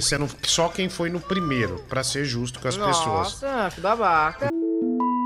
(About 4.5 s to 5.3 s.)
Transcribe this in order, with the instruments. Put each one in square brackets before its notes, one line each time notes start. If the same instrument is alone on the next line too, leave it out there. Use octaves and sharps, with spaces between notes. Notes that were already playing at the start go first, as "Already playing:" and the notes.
Already playing: [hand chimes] E4
A4
B3
B3 B5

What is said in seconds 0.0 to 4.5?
você não, só quem foi no primeiro, pra ser justo com as pessoas. Nossa, que babaca.